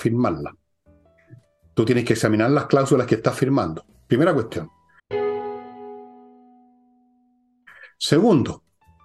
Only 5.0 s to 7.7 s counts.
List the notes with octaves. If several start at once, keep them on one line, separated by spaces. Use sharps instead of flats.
B3 G#4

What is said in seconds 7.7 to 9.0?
Segundo,